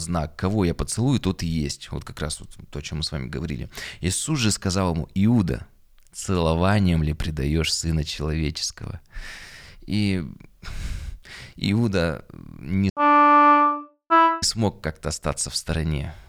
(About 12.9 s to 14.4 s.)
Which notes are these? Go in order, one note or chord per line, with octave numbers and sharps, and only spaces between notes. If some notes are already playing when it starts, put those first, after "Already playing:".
D4
E4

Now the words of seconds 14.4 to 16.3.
смог как-то остаться в стороне.